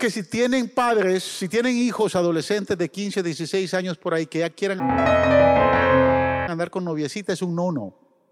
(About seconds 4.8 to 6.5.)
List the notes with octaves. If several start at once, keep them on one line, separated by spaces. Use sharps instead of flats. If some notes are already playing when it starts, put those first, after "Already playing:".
Already playing: C3 E3
F2
E5
F2 D#5
C3 D#5
D5
E3
F2 C5
F2 C#5
C5
C3
E3